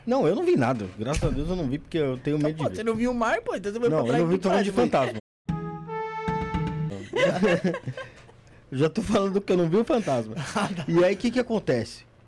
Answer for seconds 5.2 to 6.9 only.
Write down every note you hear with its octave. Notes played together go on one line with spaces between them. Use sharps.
E3 G#4
A4
E3
D#3
D#3
D#3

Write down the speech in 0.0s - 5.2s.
Não, eu não vi nada. Graças a Deus eu não vi porque eu tenho medo Pô, de você ver. não viu o mar, pô? Então você foi Não, pra eu não vi, tô falando de fantasma.